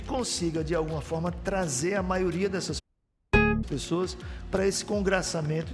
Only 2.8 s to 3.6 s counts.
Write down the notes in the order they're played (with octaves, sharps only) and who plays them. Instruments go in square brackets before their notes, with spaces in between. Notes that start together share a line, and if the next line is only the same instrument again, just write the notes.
[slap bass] D1 A3 [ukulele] G#4